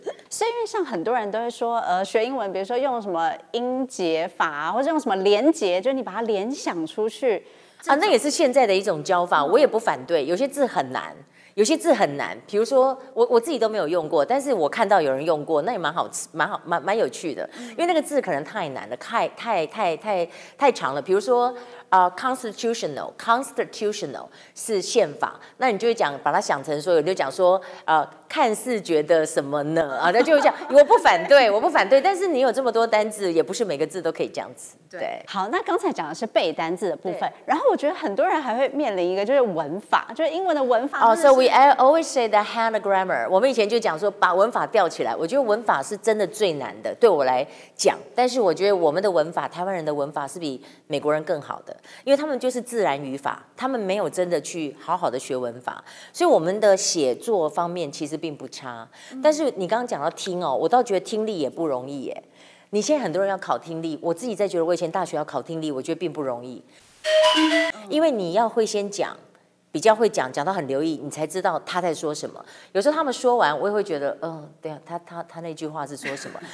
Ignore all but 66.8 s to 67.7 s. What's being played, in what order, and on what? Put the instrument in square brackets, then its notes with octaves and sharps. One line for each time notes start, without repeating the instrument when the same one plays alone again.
[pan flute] D#5
B5
D#4
E5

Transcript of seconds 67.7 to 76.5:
因为你要会先讲，比较会讲，讲到很留意，你才知道他在说什么。有时候他们说完，我也会觉得，嗯，对啊，他他他那句话是说什么？